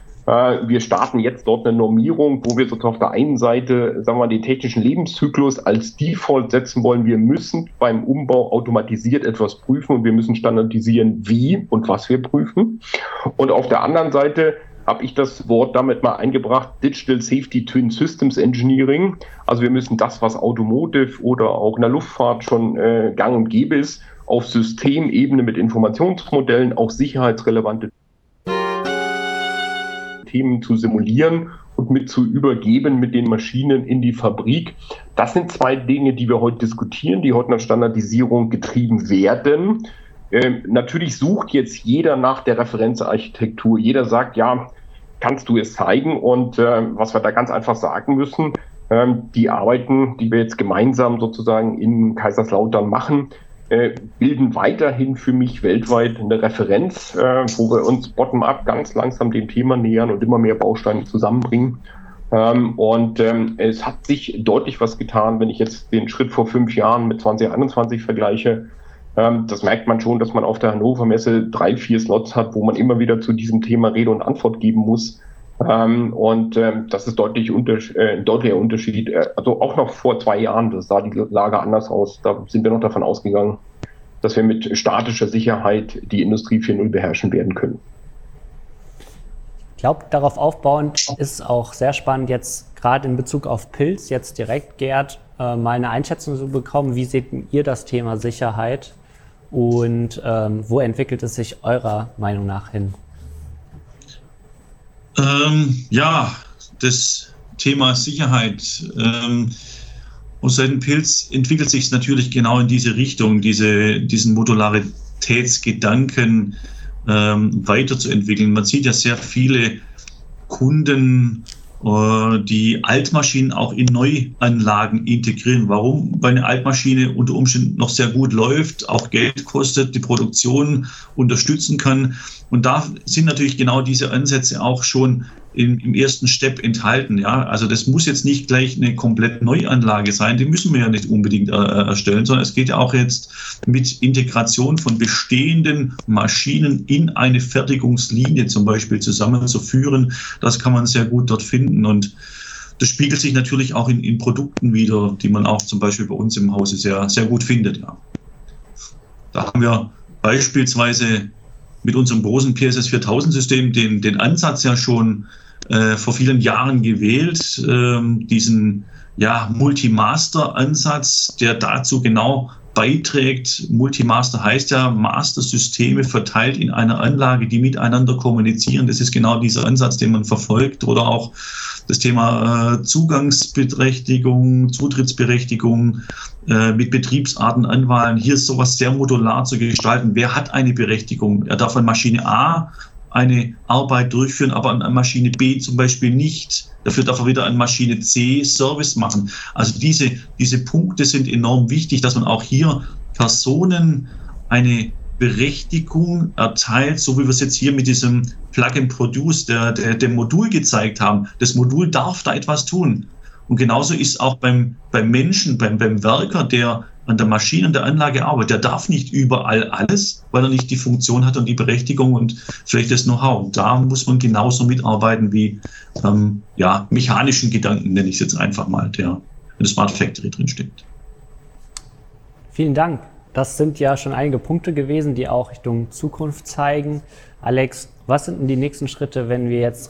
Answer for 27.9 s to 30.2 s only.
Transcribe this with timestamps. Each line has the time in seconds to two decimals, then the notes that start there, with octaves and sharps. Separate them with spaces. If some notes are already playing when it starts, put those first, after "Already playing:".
28.47 F#3 F4 G4 A#4
28.85 C#4 G#4 F#5 F#6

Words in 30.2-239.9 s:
Themen zu simulieren und mit zu übergeben mit den Maschinen in die Fabrik. Das sind zwei Dinge, die wir heute diskutieren, die heute nach Standardisierung getrieben werden. Ähm, natürlich sucht jetzt jeder nach der Referenzarchitektur. Jeder sagt, ja, kannst du es zeigen? Und äh, was wir da ganz einfach sagen müssen, ähm, die Arbeiten, die wir jetzt gemeinsam sozusagen in Kaiserslautern machen, bilden weiterhin für mich weltweit eine Referenz, äh, wo wir uns bottom-up ganz langsam dem Thema nähern und immer mehr Bausteine zusammenbringen. Ähm, und ähm, es hat sich deutlich was getan, wenn ich jetzt den Schritt vor fünf Jahren mit 2021 vergleiche. Ähm, das merkt man schon, dass man auf der Hannover Messe drei, vier Slots hat, wo man immer wieder zu diesem Thema Rede und Antwort geben muss. Ähm, und ähm, das ist deutlich unter, äh, deutlicher Unterschied. Äh, also auch noch vor zwei Jahren, das sah die Lage anders aus. Da sind wir noch davon ausgegangen, dass wir mit statischer Sicherheit die Industrie 4.0 beherrschen werden können. Ich glaube, darauf aufbauend ist auch sehr spannend, jetzt gerade in Bezug auf Pilz, jetzt direkt, Gerd, äh, mal eine Einschätzung zu bekommen. Wie seht ihr das Thema Sicherheit und ähm, wo entwickelt es sich eurer Meinung nach hin? Ähm, ja, das Thema Sicherheit. Ähm, aus Seiten Pilz entwickelt sich es natürlich genau in diese Richtung, diese, diesen Modularitätsgedanken ähm, weiterzuentwickeln. Man sieht ja sehr viele Kunden, die Altmaschinen auch in Neuanlagen integrieren. Warum? Weil eine Altmaschine unter Umständen noch sehr gut läuft, auch Geld kostet, die Produktion unterstützen kann. Und da sind natürlich genau diese Ansätze auch schon im, im, ersten Step enthalten. Ja, also das muss jetzt nicht gleich eine komplett Neuanlage sein. Die müssen wir ja nicht unbedingt äh, erstellen, sondern es geht ja auch jetzt mit Integration von bestehenden Maschinen in eine Fertigungslinie zum Beispiel zusammenzuführen. Das kann man sehr gut dort finden und das spiegelt sich natürlich auch in, in Produkten wieder, die man auch zum Beispiel bei uns im Hause sehr, sehr gut findet. Ja. Da haben wir beispielsweise mit unserem großen PSS 4000 System den, den Ansatz ja schon äh, vor vielen Jahren gewählt, äh, diesen ja, Multimaster-Ansatz, der dazu genau beiträgt. Multimaster heißt ja Master-Systeme verteilt in einer Anlage, die miteinander kommunizieren. Das ist genau dieser Ansatz, den man verfolgt. Oder auch das Thema äh, Zugangsberechtigung, Zutrittsberechtigung äh, mit Betriebsarten anwahlen. Hier ist sowas sehr modular zu gestalten. Wer hat eine Berechtigung? Er darf an Maschine A eine Arbeit durchführen, aber an Maschine B zum Beispiel nicht. Dafür darf er wieder an Maschine C Service machen. Also diese, diese Punkte sind enorm wichtig, dass man auch hier Personen eine Berechtigung erteilt, so wie wir es jetzt hier mit diesem Plug and Produce, der, der, dem Modul gezeigt haben. Das Modul darf da etwas tun. Und genauso ist auch beim, beim Menschen, beim, beim Werker, der an der Maschine, an der Anlage arbeitet, der darf nicht überall alles, weil er nicht die Funktion hat und die Berechtigung und vielleicht das Know-how. Und da muss man genauso mitarbeiten wie ähm, ja, mechanischen Gedanken, nenne ich es jetzt einfach mal, der in der Smart Factory drin steckt. Vielen Dank. Das sind ja schon einige Punkte gewesen, die auch Richtung Zukunft zeigen. Alex, was sind denn die nächsten Schritte, wenn wir jetzt